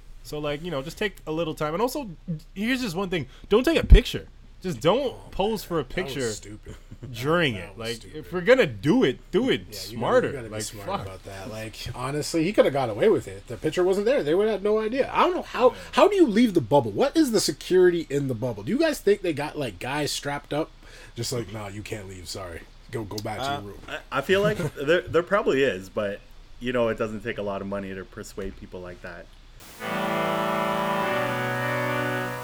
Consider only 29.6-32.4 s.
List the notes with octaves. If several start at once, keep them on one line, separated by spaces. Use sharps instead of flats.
A2 E3 G3 B3
B2 F#3 D4
D4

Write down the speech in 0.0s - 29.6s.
So like you know, just take a little time, and also here's just one thing: don't take a picture. Just don't pose for a That was picture stupid. during that it. was Like stupid. if we're gonna do it, do it Yeah, you smarter. Gotta, you gotta be like smart fuck. about that. Like honestly, he could have got away with it. The picture wasn't there. They would have no idea. I don't know how. How do you leave the bubble? What is the security in the bubble? Do you guys think they got like guys strapped up, just like, nah, you can't leave. Sorry, go go back to Uh, your room. I, I feel like there there probably is, but you know it doesn't take a lot of money to persuade people like that.